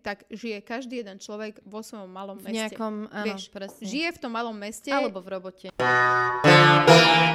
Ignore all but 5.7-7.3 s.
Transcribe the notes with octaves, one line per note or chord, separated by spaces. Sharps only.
B2
D3 F3
E3 A#3 A#4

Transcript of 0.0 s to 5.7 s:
tak žije každý jeden človek vo svojom malom V meste. nejakom, áno, Vieš, presne. žije v tom malom meste. Alebo v robote.